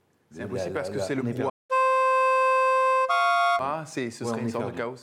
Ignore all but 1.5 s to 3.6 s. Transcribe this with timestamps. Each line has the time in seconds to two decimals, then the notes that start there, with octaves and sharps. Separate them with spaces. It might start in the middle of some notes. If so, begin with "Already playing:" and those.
1.71 C5
3.09 F5 C#6 D#6